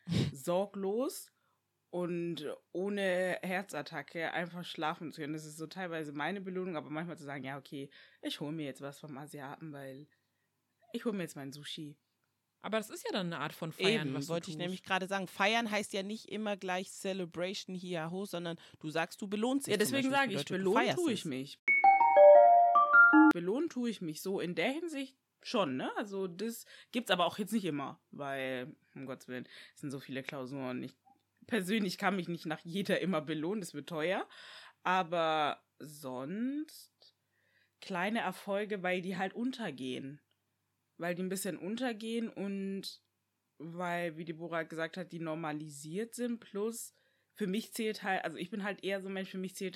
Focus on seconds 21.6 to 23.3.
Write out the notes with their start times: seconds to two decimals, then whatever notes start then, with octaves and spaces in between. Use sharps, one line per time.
21.68 C#7
21.84 G5
22.00 A#5
22.16 D5
22.35 F5
22.75 D6
22.93 F6
23.13 D#4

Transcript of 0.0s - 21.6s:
Sorglos und ohne Herzattacke einfach schlafen zu können. Das ist so teilweise meine Belohnung, aber manchmal zu sagen, ja, okay, ich hole mir jetzt was vom Asiaten, weil ich hole mir jetzt mein Sushi. Aber das ist ja dann eine Art von Feiern, Eben, was wollte ich nämlich gerade sagen. Feiern heißt ja nicht immer gleich Celebration hier ho, sondern du sagst, du belohnst dich. Ja, deswegen sage ich, belohnt tue ich mich.